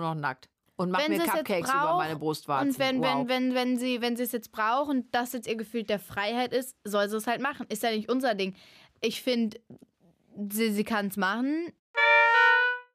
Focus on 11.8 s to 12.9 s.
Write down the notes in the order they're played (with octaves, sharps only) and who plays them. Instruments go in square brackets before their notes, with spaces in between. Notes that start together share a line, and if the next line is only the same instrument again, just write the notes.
[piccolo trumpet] A#4 [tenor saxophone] D5
[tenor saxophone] B4